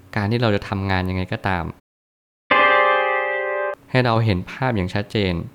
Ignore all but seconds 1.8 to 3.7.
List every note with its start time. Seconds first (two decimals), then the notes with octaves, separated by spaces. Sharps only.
2.51 G4 G#4 C5 D5